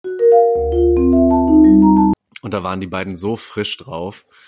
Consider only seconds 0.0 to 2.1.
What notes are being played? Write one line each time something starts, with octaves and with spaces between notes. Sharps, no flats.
F#4
A#4
F5
D2
F4
C4
E5
A5
D#4
G3
A#5
A5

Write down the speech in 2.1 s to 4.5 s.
und da waren die beiden so frisch drauf.